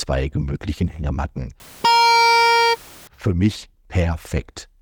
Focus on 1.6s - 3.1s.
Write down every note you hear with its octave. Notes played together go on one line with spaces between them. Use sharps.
A#4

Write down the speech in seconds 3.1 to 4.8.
Für mich perfekt.